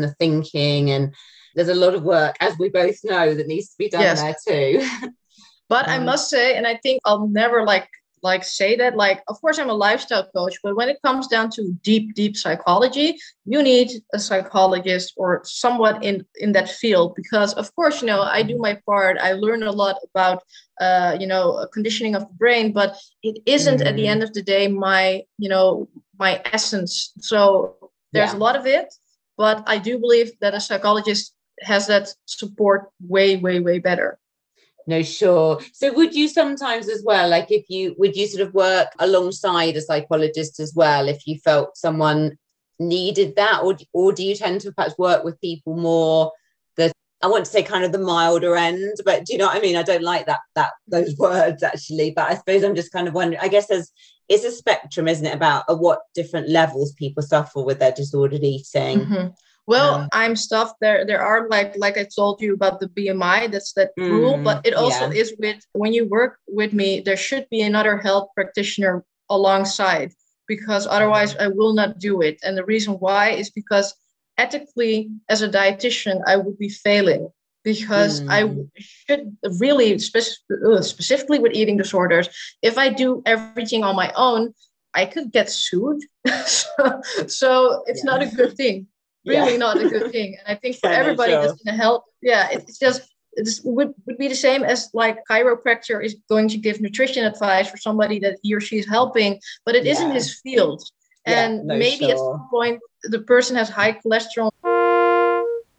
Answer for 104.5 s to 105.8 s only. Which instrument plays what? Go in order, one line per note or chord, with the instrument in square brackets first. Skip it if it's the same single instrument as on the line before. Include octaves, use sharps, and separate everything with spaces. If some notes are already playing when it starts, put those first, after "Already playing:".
[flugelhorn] F4 [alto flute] A#4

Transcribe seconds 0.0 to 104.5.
and the thinking. And there's a lot of work, as we both know, that needs to be done yes. there too. but um, I must say, and I think I'll never like like say that like of course i'm a lifestyle coach but when it comes down to deep deep psychology you need a psychologist or somewhat in in that field because of course you know i do my part i learn a lot about uh, you know conditioning of the brain but it isn't mm-hmm. at the mm-hmm. end of the day my you know my essence so there's yeah. a lot of it but i do believe that a psychologist has that support way way way better no sure. So would you sometimes as well like if you would you sort of work alongside a psychologist as well if you felt someone needed that? Or, or do you tend to perhaps work with people more that i want to say kind of the milder end but do you know what i mean? I don't like that that those words actually but i suppose i'm just kind of wondering i guess there's it's a spectrum isn't it about uh, what different levels people suffer with their disordered eating. Mm-hmm. Well, um, I'm stuffed there. There are like like I told you about the BMI. That's that mm, rule, but it also yeah. is with when you work with me. There should be another health practitioner alongside because otherwise I will not do it. And the reason why is because ethically, as a dietitian, I would be failing because mm. I should really specifically with eating disorders. If I do everything on my own, I could get sued. so, so, it's yeah. not a good thing really yeah. not a good thing. And I think for everybody that's going to help, yeah, it's just it would, would be the same as like chiropractor is going to give nutrition advice for somebody that he or she is helping, but it yeah. not his field. And yeah, no, maybe sure. at some point the person has high cholesterol